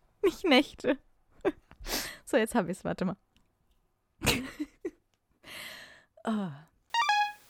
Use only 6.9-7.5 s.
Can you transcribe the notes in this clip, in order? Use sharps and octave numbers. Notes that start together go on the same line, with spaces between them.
A#5
D6
G#5